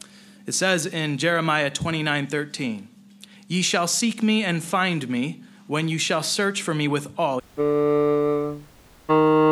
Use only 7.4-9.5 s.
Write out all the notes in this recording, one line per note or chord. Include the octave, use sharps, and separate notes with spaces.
D3
D#3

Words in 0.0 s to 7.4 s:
It says in Jeremiah 29 13, Ye shall seek me and find me when you shall search for me with all